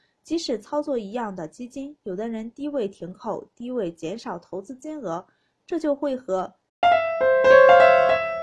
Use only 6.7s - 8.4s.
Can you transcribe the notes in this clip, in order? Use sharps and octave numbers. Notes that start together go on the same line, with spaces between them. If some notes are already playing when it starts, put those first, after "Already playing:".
F5
E5
C5
C5
C#5
F5
E5
E5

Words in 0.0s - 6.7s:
即使操作一样的基金，有的人低位停扣，低位减少投资金额，这就会和。